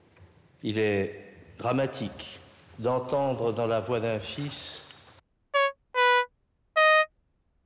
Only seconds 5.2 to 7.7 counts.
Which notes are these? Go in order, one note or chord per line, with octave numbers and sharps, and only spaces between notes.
C#5
B4
D#5